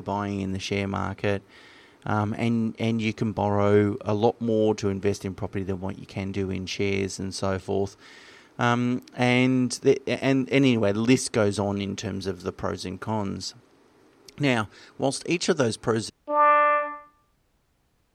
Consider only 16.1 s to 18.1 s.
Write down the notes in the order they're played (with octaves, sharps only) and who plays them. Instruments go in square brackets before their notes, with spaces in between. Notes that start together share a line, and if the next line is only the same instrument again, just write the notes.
[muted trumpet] D4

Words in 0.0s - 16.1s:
buying in the share market. Um, and and you can borrow a lot more to invest in property than what you can do in shares and so forth. Um, and, the, and, anyway, the list goes on in terms of the pros and cons. Now, whilst each of those pros